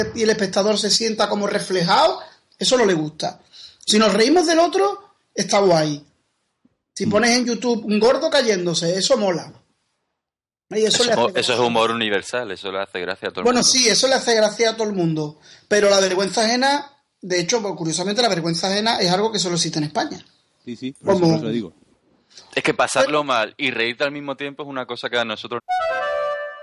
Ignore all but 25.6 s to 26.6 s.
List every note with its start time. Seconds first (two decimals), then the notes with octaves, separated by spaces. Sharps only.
25.70 F#5
25.80 E5
25.90 C5
26.00 D5